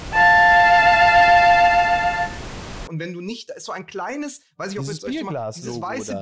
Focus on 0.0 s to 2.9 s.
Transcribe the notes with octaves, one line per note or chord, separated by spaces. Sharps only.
F5 A5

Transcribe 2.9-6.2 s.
Und wenn du nicht, da ist so ein kleines, weiß ich, ob dieses es euch mal, dieses weiße ne?